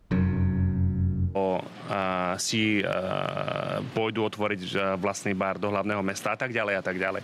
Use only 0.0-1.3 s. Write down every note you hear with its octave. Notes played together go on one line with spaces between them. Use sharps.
F1 F#2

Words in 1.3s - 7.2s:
uh, si uh, pôjdu pôjdu otvoriť vlastný bar do hlavného mesta a tak ďalej a tak ďalej.